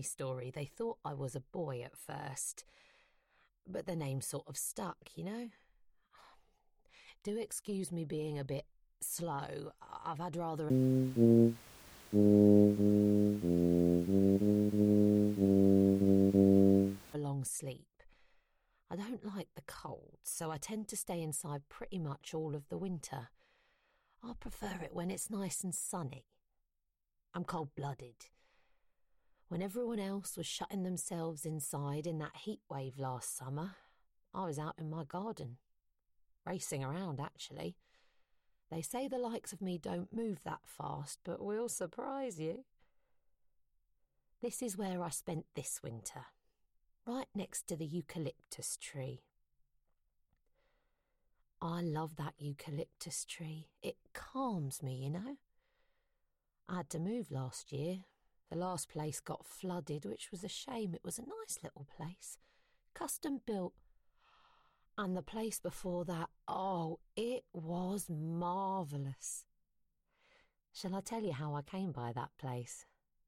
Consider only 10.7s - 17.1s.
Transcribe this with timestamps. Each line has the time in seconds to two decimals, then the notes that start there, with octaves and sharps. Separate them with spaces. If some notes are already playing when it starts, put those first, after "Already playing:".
Already playing: C3
11.16 A#2
12.13 G#2
12.78 G#2
13.43 F2
14.08 G2
14.40 G#2
14.72 G#2
15.37 G2
16.00 G2
16.33 G2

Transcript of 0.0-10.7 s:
story. They thought I was a boy at first, but the name sort of stuck, you know? Do excuse me being a bit slow. I've had rather